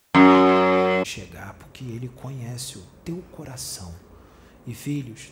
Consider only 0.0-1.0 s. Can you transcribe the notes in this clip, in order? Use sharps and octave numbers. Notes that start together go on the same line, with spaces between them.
F#2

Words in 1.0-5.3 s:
chegar, porque ele conhece o teu coração. E filhos,